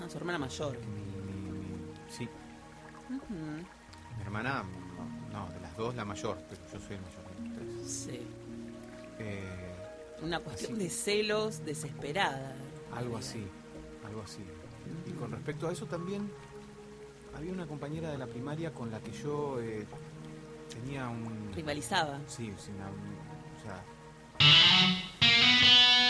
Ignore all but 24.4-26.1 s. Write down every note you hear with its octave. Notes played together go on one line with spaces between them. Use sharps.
D3
E3
F3
F#3
A#3
B3
B3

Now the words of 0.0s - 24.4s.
Ajá, su hermana mayor. Mi- mi- mi- sí, Mi hermana, no, de las dos la mayor, pero yo soy el mayor de los tres. Sí. Eh, Una cuestión Así. de celos desesperada. algo así, algo así. Y con respecto a eso también, había una compañera de la primaria con la que yo eh, tenía un... Rivalizaba. Sí, sí, una- o sea,